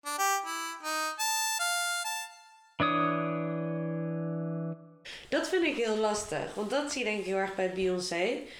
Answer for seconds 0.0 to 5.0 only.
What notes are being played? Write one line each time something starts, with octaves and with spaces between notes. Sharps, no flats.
D4
G4
E4
D#4
A5
F5
A5
E3 D4 C#5 D#6